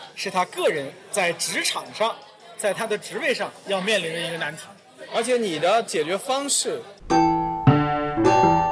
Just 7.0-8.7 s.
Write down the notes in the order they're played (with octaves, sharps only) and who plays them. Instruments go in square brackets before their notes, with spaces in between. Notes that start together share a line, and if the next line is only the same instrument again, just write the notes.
[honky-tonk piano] E3 [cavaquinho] A4 G5 D6
[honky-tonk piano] D3
A2
[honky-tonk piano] B2 [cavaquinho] G4 D5 A5
[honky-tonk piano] E2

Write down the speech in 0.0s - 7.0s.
是他个人在职场上，在他的职位上要面临的一个难题。而且你的解决方式